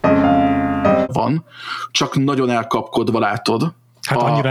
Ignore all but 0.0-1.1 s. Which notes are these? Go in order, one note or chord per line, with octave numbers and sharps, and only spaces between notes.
F2 C#3 G#3 C#4 D#5
F5
G3 C4 D#5